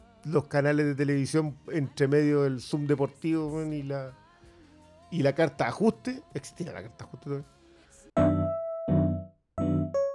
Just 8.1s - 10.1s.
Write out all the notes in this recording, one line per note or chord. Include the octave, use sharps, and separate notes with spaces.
F#2 D#3 F#3 B3 D4 E5
F#2 D#3 F#3 B3 D4
F#2 D#3 F#3 B3 D4 E5
C#5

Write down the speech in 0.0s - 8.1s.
los canales de televisión entre medio del Zoom deportivo y la y la carta ajuste. Existía la carta ajuste todavía.